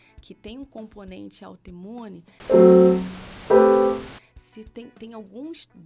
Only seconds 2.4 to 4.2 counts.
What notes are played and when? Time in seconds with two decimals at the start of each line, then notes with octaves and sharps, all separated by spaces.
2.50 F#3 A3 C4
3.50 A3 C4 G4 B4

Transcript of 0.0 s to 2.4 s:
que tem um componente autoimune,